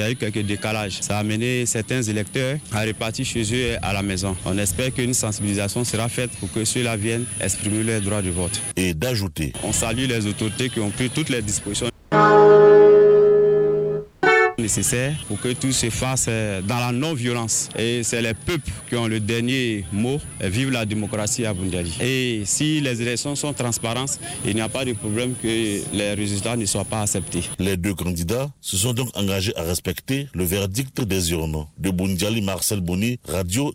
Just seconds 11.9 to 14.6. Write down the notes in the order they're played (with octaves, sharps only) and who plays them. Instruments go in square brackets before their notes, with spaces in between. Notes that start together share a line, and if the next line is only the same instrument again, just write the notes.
[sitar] D#2 G#3
F#4 A4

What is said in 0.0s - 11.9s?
y a eu quelques décalages. Ça a amené certains électeurs à repartir chez eux à la maison. On espère qu'une sensibilisation sera faite pour que ceux-là viennent exprimer leur droit de vote. Et d'ajouter. On salue les autorités qui ont pris toutes les dispositions